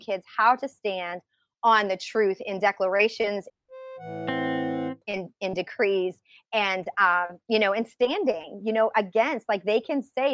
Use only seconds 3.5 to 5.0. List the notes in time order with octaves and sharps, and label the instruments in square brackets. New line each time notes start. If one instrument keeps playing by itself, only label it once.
[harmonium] C5
A2 E3 F#5
[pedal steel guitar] C4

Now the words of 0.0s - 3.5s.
kids how to stand on the truth in declarations,